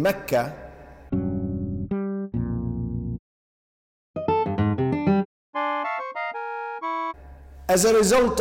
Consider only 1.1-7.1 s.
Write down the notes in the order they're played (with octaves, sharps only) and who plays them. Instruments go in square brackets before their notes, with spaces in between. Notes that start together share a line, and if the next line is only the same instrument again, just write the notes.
[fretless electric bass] E1 G2 F#3 C#4
G3
B1 F2 A#2
[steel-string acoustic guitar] D#5
A4
G2
G#2
C3
D4
G3
[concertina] D4 D5 G#5 C6
E5 F5 A5 C#6
C5 C#6
D#5 F5 A#5
A#4 G#5
E4 C#6